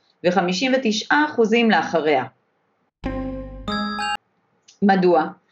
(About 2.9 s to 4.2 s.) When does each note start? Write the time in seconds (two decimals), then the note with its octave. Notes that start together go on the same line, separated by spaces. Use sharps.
3.04 G1 C4
3.68 G#3 D#6 E6 G#6
3.99 G#5 G6 F7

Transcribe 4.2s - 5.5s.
מדוע?